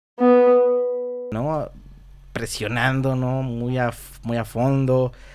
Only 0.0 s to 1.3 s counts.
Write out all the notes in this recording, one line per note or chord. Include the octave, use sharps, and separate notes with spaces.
B3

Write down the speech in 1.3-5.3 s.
¿no? Presionando, ¿no? Muy a, muy a fondo.